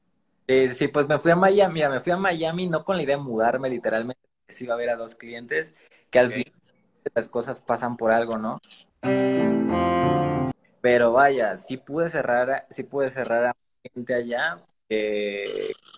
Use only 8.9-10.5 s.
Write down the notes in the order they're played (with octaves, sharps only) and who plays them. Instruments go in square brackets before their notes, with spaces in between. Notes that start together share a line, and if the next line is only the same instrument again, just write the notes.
[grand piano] C3 [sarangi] G3
[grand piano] E3 A3
[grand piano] F2 [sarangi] F3
[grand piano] D3 F#3
C3